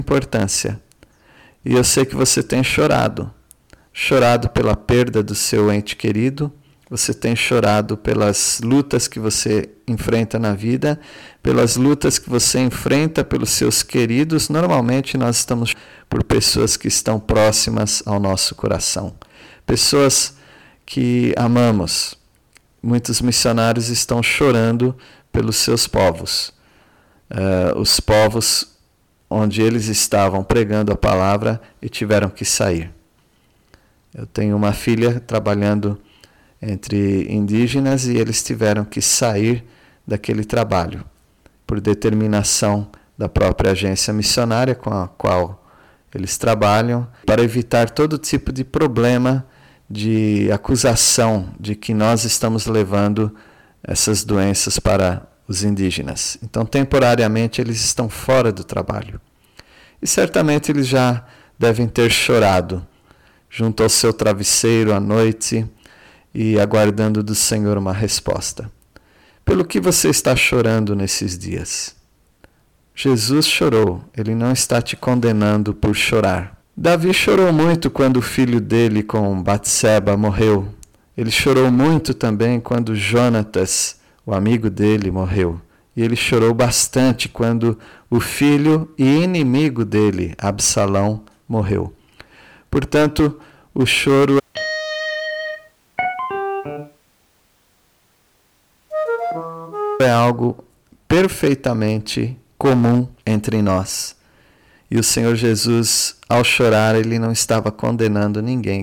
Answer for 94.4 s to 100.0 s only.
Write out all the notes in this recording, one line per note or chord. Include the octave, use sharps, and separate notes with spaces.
D#5
F#5
C6
G4
D3
D#5
A#4
F5
E3
G#4